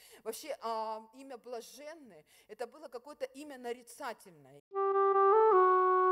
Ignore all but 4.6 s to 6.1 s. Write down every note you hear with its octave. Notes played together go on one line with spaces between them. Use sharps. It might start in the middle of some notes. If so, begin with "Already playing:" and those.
G4
G4
G4
A4
F#4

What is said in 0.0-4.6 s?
вообще а, имя блаженный, это было какое-то имя нарицательное.